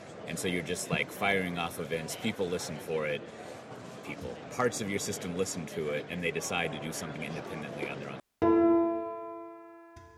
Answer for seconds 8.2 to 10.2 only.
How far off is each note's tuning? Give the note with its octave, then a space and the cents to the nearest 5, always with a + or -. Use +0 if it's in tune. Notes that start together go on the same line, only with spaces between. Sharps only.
E4 +35 A4 +5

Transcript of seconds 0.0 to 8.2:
and so you're just like firing off events. People listen for it. People, parts of your system listen to it, and they decide to do something independently on their own.